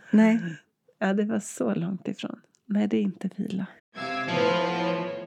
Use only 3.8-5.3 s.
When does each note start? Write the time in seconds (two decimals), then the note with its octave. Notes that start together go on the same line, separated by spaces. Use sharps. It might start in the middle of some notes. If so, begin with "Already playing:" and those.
3.95 C3 F5 D6 E6 G#6
4.28 A2 F3 B3 B4 C5
4.79 C#5